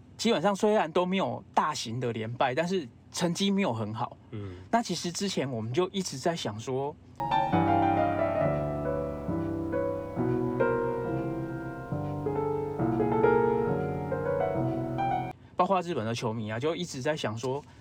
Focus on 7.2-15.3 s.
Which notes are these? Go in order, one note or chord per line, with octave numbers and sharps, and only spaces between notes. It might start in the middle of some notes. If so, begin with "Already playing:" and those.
Already playing: D#2 C#3 E3 G#5 A#5
G5 A5
G2 E3 F#5 G#5
F5 G5
F5 G5
D#5 F5
D5 E5
D#5
D2 D3 D5 E5
B4 C#5
G2 E3
B4 C#5
C2 B2
A#4 C5
C#2 C3 E3
G2 D3
G#4
A4
C2 A#2
G#4
A4
G#4 A#4
F#2 D3
A#4 C5
B4 C#5
E5 F#5
C2 B2
G5
F#5